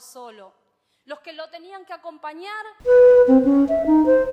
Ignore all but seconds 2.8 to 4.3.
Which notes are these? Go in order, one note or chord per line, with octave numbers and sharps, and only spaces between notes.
B4
C4
C#4
E5
D#4
C5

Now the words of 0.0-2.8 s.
solo. Los que lo tenían que acompañar